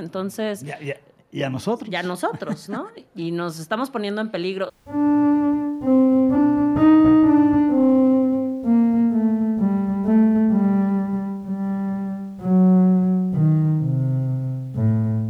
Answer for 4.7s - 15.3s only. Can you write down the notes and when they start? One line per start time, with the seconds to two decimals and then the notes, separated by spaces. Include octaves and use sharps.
4.91 D4
5.84 C4
6.31 D4
6.78 D#4
7.25 D4
7.71 C4
8.66 A#3
9.12 A3
9.60 G3
10.06 A3
10.53 G3
11.47 G3
12.42 F#3
13.35 D#3
13.82 C3
14.76 A2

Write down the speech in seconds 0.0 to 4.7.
Entonces... Y a, y a, nosotros. Y a nosotros, ¿no? y nos estamos poniendo en peligro.